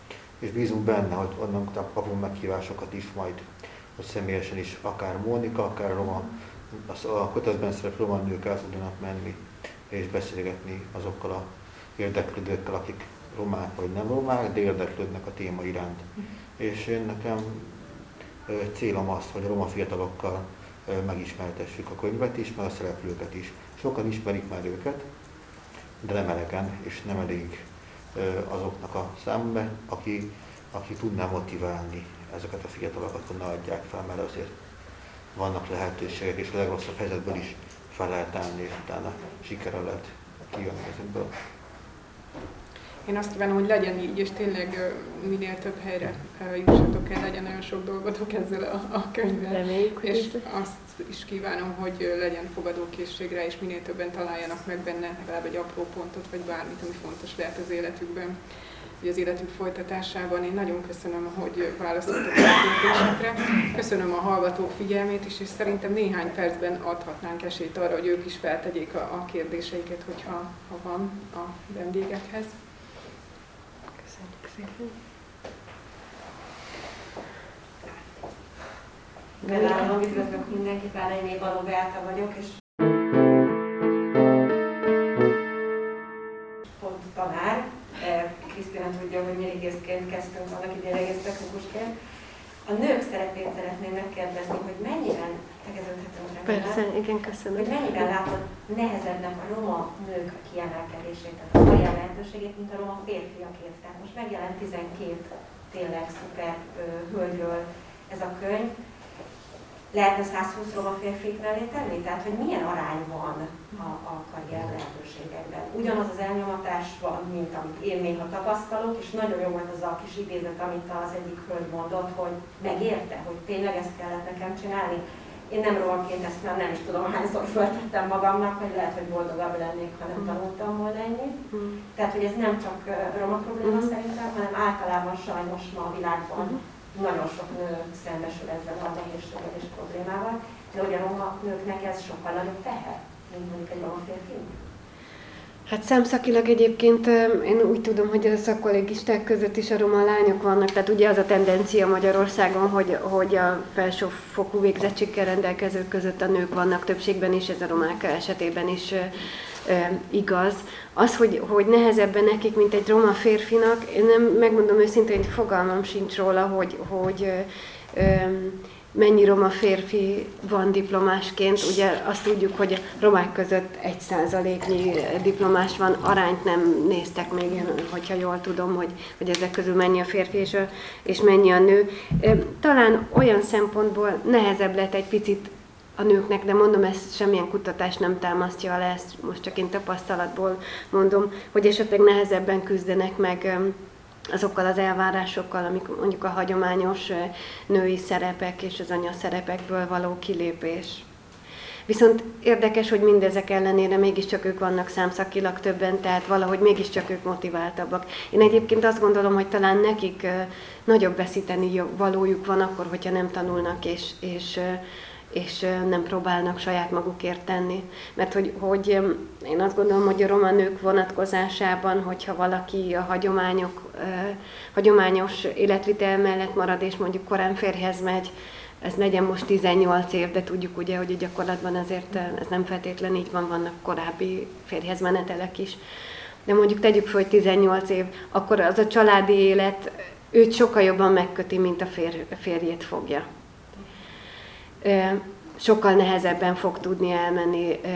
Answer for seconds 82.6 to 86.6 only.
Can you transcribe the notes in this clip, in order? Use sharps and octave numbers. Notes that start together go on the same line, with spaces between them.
D#3 E3 A3 E4 A4
C3 E3 A3 E4 A4
E3 A3 E4 A4
E3 A3 E4 A4
C3 A3 D#4 A4
A3 D#4 A4
A3 D#4 A4
B2 A3 D#4 A4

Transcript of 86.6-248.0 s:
pont tanár. Krisztina tudja, hogy mi régészként kezdtünk annak idén egész technikusként. A nők szerepét szeretném megkérdezni, hogy mennyiben, tegeződhetünk rá, Persze, igen, köszönöm. Hogy mennyiben látod nehezebbnek a roma nők kiemelkedését, tehát a olyan lehetőségét, mint a roma férfiakét. Tehát most megjelent 12 tényleg szuper hölgyről ez a könyv, lehetne 120 roma férfit mellé tenni? Tehát, hogy milyen arány van a, a karrier lehetőségekben? Ugyanaz az elnyomatás van, mint amit én néha tapasztalok, és nagyon jó volt az a kis idézet, amit az egyik hölgy mondott, hogy megérte, hogy tényleg ezt kellett nekem csinálni. Én nem romaként ezt már nem is tudom, hányszor föltettem magamnak, hogy lehet, hogy boldogabb lennék, ha nem tanultam volna ennyit. Mm. Tehát, hogy ez nem csak roma probléma mm. szerintem, hanem általában sajnos ma a világban nagyon sok nő szembesül ezzel a nehézséggel és problémával, de hogy a nőknek ez sokkal nagyobb teher, mint mondjuk egy roma férfi. Hát szemszakilag egyébként én úgy tudom, hogy a szakkollégisták között is a roma lányok vannak, tehát ugye az a tendencia Magyarországon, hogy, hogy a felsőfokú végzettséggel rendelkezők között a nők vannak többségben is, ez a romák esetében is igaz. Az, hogy, hogy nehezebben nekik, mint egy roma férfinak, én nem megmondom őszintén, hogy fogalmam sincs róla, hogy, hogy mennyi roma férfi van diplomásként. Ugye azt tudjuk, hogy a romák között egy százaléknyi diplomás van, arányt nem néztek még, hogyha jól tudom, hogy, hogy ezek közül mennyi a férfi és, és mennyi a nő. Talán olyan szempontból nehezebb lett egy picit a nőknek, de mondom, ezt semmilyen kutatás nem támasztja le, ezt most csak én tapasztalatból mondom, hogy esetleg nehezebben küzdenek meg azokkal az elvárásokkal, amik mondjuk a hagyományos női szerepek és az anya szerepekből való kilépés. Viszont érdekes, hogy mindezek ellenére mégiscsak ők vannak számszakilag többen, tehát valahogy mégiscsak ők motiváltabbak. Én egyébként azt gondolom, hogy talán nekik nagyobb veszíteni valójuk van akkor, hogyha nem tanulnak és, és és nem próbálnak saját magukért tenni. Mert hogy, hogy én azt gondolom, hogy a roma nők vonatkozásában, hogyha valaki a hagyományok, hagyományos életvitel mellett marad, és mondjuk korán férhez megy, ez legyen most 18 év, de tudjuk ugye, hogy a gyakorlatban azért ez nem feltétlen így van, vannak korábbi férjhez menetelek is. De mondjuk tegyük fel, hogy 18 év, akkor az a családi élet őt sokkal jobban megköti, mint a férj, férjét fogja. Sokkal nehezebben fog tudni elmenni,